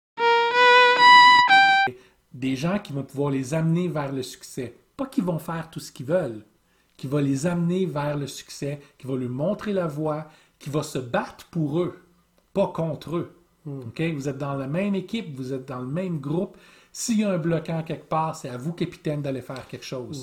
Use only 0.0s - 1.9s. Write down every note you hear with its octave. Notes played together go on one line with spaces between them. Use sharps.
A#4
B4
B5
G5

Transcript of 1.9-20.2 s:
Des gens qui vont pouvoir les amener vers le succès. Pas qu'ils vont faire tout ce qu'ils veulent, qui va les amener vers le succès, qui va lui montrer la voie, qui va se battre pour eux, pas contre eux. OK? Vous êtes dans la même équipe, vous êtes dans le même groupe. S'il y a un bloquant quelque part, c'est à vous, capitaine, d'aller faire quelque chose.